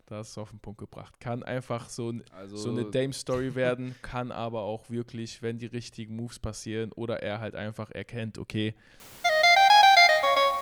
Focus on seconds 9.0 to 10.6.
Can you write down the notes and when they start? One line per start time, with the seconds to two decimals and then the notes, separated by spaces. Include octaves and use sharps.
9.25 F5
9.30 D#5
9.44 F5
9.56 G5
9.70 G#5
9.83 G5
9.97 F5
10.09 D#5
10.23 C#5
10.36 C#5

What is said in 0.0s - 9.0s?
Das ist auf den Punkt gebracht. Kann einfach so, ein- Also, so eine Dame-Story werden, kann aber auch wirklich, wenn die richtigen Moves passieren oder er halt einfach erkennt, okay,